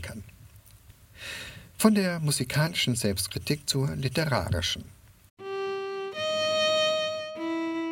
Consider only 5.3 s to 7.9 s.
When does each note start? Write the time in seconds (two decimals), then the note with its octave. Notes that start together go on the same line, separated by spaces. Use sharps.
5.42 G4
6.16 D#5
7.37 E4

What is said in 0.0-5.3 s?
kann. Von der musikalischen Selbstkritik zur literarischen.